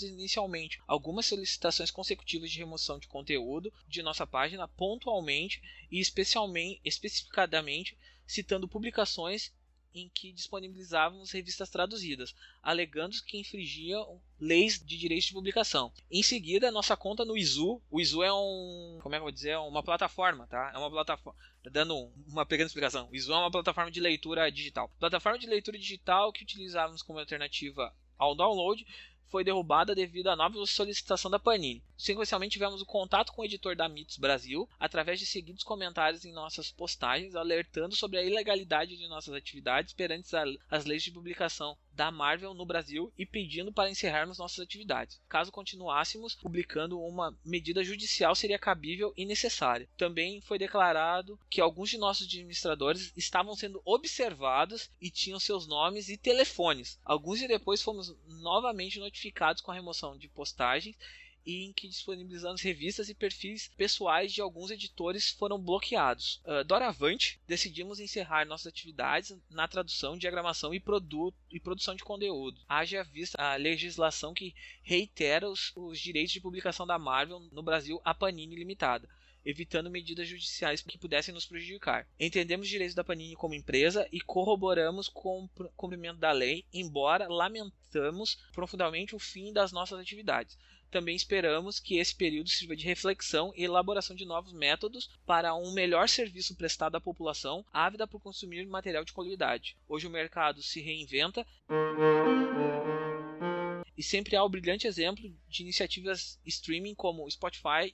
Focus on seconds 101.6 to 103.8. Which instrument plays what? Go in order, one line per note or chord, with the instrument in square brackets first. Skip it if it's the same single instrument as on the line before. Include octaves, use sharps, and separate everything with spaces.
[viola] D#3
D#3
C4
D3
D#3
F3